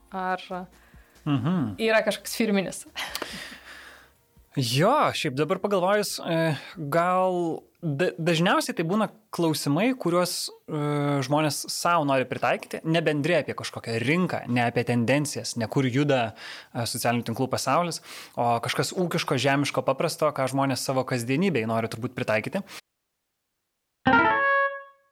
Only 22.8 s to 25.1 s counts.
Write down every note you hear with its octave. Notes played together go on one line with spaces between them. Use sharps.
C4
A#4
E4
A4
C#5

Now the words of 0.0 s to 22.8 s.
ar mhm. yra kažkoks firminis? Jo, šiaip dabar pagalvojus, e, gal Da, dažniausiai tai būna klausimai, kuriuos uh, žmonės savo nori pritaikyti, ne bendrė apie kažkokią rinką, ne apie tendencijas, ne kur juda uh, socialinių tinklų pasaulis, o kažkas ūkiško, žemiško, paprasto, ką žmonės savo kasdienybėje nori turbūt pritaikyti.